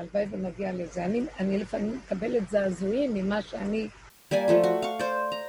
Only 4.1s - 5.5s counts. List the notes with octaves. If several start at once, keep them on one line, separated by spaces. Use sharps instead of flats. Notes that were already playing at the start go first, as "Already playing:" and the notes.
G3 A#3 D5 G#5
F3 A3 F4
F#4
F5 C#6
C5 D5
A#5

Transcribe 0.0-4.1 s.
הלוואי ונגיע לזה. אני, אני לפעמים מקבלת זעזועים ממה שאני